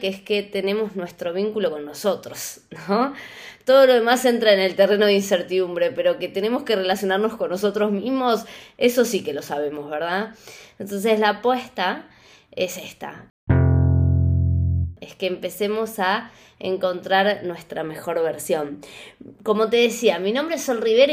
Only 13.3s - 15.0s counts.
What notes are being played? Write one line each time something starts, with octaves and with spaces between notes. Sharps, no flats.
F2 C3